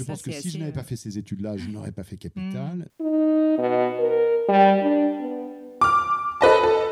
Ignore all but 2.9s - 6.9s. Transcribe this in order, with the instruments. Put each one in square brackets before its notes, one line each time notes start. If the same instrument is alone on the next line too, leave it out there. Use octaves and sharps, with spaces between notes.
[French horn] D#4
B2
A#4
G3
D4
B3
[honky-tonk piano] D6 F6
A4 B4 D#5 A5
A4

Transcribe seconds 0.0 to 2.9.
je pense que si je n'avais pas euh, fait ces études-là, je n'aurais pas fait Capital.